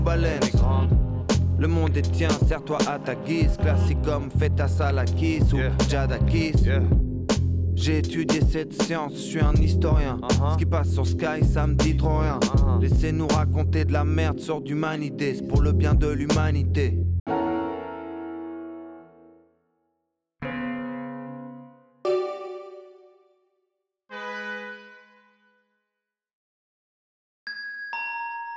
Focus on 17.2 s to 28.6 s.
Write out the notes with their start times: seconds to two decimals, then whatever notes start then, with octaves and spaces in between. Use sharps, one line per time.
17.27 E2 C#4 A4 A#4 F#5 A#5
20.42 C#3 B3 C5
22.05 F#4 G4 D5 D6
24.12 G#3 B4
27.47 G#6
27.93 A#5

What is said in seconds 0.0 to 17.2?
Balance. Le monde est tien, serre-toi à ta guise. Classique comme Feta Salakis ou Jadakis. J'ai étudié cette science, je suis un historien. Ce qui passe sur Sky, ça me dit trop rien. Laissez-nous raconter de la merde sur d'humanité, c'est pour le bien de l'humanité.